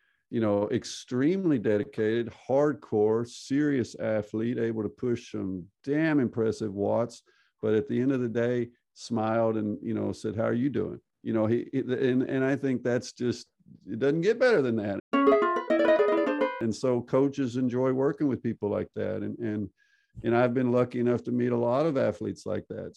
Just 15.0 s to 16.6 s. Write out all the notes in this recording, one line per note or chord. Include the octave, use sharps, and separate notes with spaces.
C#4 C#5
G#4 E5
F4
B4
E4 D#5
D5
B4 D#5
G#4 D5
D#5
E4
D5
D4 C5
B4 C5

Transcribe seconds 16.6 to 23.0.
And so coaches enjoy working with people like that. And and and i've been lucky enough to meet a lot of athletes like that.